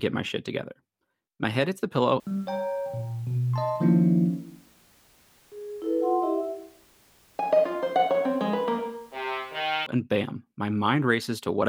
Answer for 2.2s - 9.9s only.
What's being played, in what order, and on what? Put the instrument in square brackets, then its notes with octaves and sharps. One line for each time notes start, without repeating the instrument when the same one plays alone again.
[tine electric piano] G3
C#5 G5 A#5
A#2
B2
D#5 A5 C6
D#3 F3 A#3 C#4 D#4 E4
[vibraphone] G#4
E4 A4 B4
F4 F#5 C6
E4 G4 D#5 E5
[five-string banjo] G#5
D#5
F4
C5
F#5
C#5
C4
G#3
B4
A#3
[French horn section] C3
D#3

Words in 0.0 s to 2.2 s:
get my shit together. My head hits the pillow